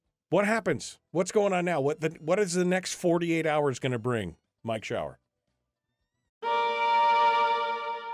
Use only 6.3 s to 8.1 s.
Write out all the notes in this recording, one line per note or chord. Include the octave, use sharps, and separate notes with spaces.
A#4 D5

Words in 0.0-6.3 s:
what happens? What's going on now? What the, what is the next 48 hours going to bring, Mike Shower?